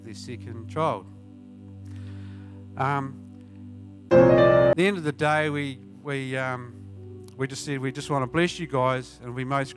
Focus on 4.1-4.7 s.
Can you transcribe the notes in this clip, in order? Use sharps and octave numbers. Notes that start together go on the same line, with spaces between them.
C2 A#2 F3 C5
C#5
D#5
D5